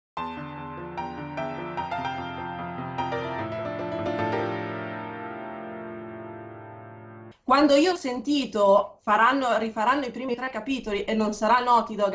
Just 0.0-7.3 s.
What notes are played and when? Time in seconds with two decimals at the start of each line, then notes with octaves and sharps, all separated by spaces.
0.17 E2 A5 C6
0.37 D3
0.57 E2
0.77 F3
0.97 E2 G5 A#5
1.18 D3
1.37 E2 E5 G5
1.58 F3
1.77 F2 G5 A#5
1.91 F5 A5
1.98 C3
2.05 G5 A#5
2.18 F2
2.38 F3
2.59 F2
2.78 C3
2.98 F2 G5 A#5
3.12 A#4 D5
3.18 F3
3.25 E4
3.38 A2 E4
3.52 E4
3.58 F3
3.65 D4
3.79 F3 D4
3.92 E4
3.99 A2
4.06 D4 F4
4.18 A2 F4 A4
4.32 G4 A#4
4.39 F3